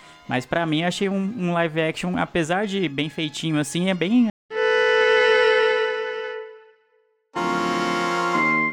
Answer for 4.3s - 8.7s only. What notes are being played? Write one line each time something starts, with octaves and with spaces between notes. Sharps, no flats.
A4 B4
D1 F3 C4 C#4 F4 A#4
D#2 C6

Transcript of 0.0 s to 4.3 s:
Mas pra mim, achei um, um live action, apesar de bem feitinho assim, é bem,